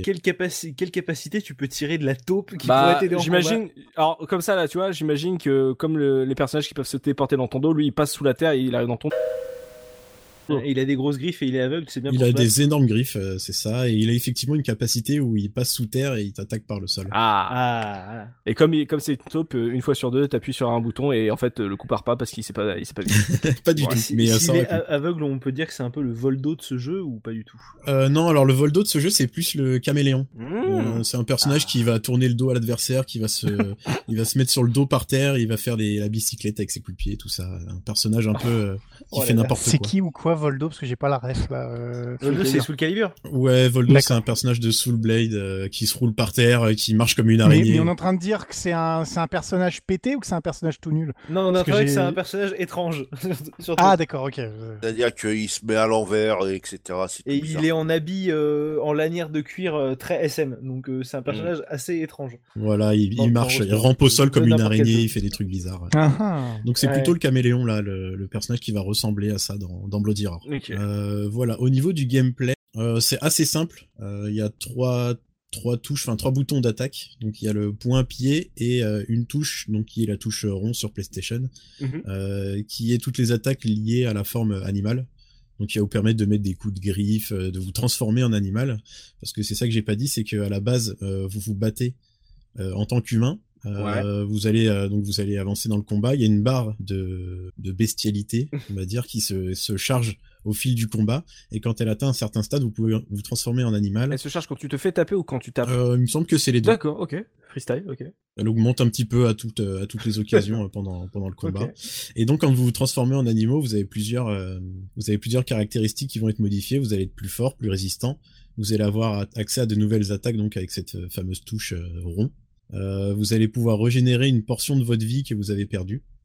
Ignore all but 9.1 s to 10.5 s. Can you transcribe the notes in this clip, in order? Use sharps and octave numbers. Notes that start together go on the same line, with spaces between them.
B4 C5 D#5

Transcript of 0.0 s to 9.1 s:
Quelle, quelle, capaci- quelle capacité tu peux tirer de la taupe qui Bah, pourrait t'aider en j'imagine. Alors, comme ça, là, tu vois, j'imagine que comme le- les personnages qui peuvent se téléporter dans ton dos, lui, il passe sous la terre et il arrive dans ton